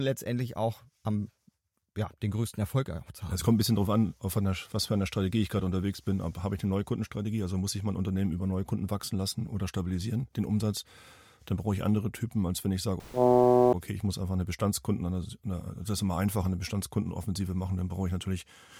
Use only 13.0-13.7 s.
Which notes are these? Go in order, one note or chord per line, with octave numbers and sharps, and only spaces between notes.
B2